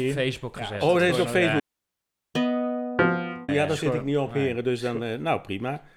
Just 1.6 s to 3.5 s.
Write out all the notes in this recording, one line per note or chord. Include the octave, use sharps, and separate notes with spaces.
B3 D#5
F3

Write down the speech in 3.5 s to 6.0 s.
Ja, ja, daar zit ik niet op, heren. Dus dan, eh, nou prima.